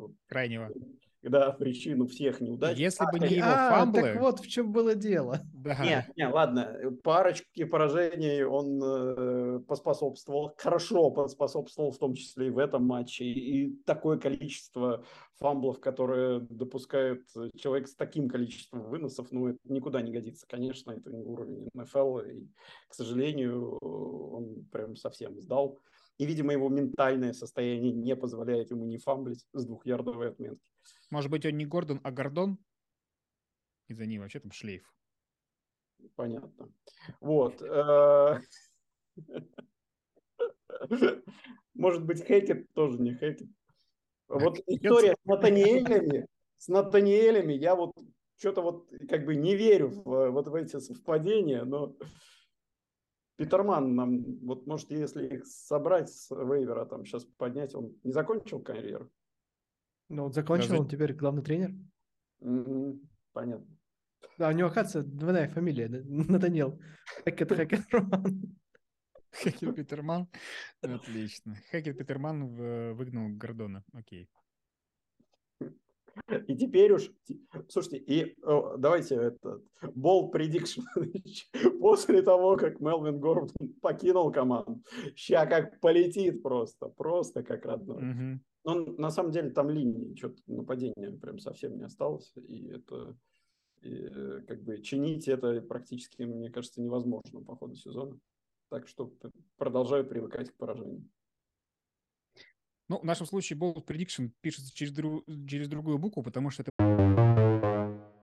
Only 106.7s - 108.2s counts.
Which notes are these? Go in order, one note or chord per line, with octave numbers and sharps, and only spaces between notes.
G#2
G2
A#2
A2
G#2